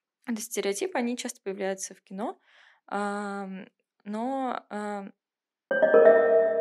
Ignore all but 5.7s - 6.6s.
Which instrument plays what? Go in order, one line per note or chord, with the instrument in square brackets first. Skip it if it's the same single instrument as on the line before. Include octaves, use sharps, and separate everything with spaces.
[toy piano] C#5
D#5
A#4
E5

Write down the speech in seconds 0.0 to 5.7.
стереотипы, они часто появляются в кино. Но